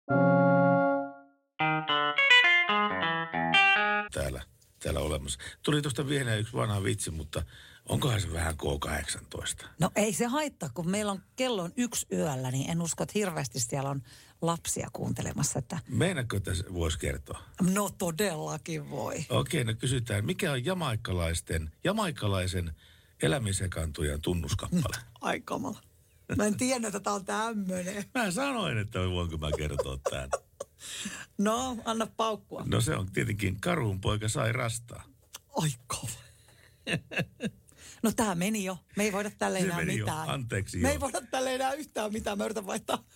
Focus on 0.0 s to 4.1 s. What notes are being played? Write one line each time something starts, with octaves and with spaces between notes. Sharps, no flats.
C3 F3 C#4 F5
D#3
D3
C#5
B4
F4
G#3
F#2
E3
E2
G4
G#3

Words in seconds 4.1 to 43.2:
täällä, täällä olemassa. Tuli tuosta vielä yksi vanha vitsi, mutta onkohan se vähän K18? No ei se haittaa, kun meillä on kello on yksi yöllä, niin en usko, että hirveästi siellä on lapsia kuuntelemassa. Että Meinaatko, että voisi kertoa? no todellakin voi. Okei, no kysytään, mikä on jamaikkalaisten, jamaikkalaisen elämisekantujan tunnuskappale? Ai kamala. Mä en tiennyt, että tää on tämmönen. Mä sanoin, että voinko mä kertoa tämän. No, anna paukkua. No se on tietenkin karhun poika sai rastaa. Ai. No tää meni jo. Me ei voida tälle enää meni jo. mitään. Anteeksi Me jo. ei voida tälle enää yhtään mitään. Mä yritän vaihtaa.